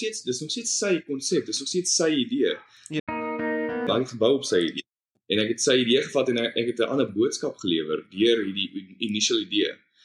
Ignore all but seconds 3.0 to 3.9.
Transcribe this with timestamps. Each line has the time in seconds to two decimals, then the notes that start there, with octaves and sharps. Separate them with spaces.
3.09 A#3 D#4
3.39 A#3 D#4
3.69 A#3 B3